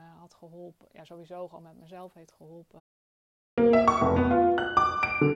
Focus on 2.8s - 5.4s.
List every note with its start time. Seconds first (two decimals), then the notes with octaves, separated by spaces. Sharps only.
3.58 A#3
3.73 E5
3.88 C#6
4.01 F1
4.16 B3
4.31 F4
4.58 F#6
4.77 D6
5.03 D7
5.21 D3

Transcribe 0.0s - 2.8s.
had geholpen. Ja, sowieso gewoon met mezelf heeft geholpen.